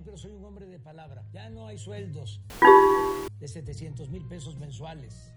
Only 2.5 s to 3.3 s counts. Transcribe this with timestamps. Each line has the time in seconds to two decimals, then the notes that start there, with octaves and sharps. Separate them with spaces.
2.62 F4
2.65 D#4
2.67 G4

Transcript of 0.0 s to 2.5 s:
pero soy un hombre de palabra. Ya no hay sueldos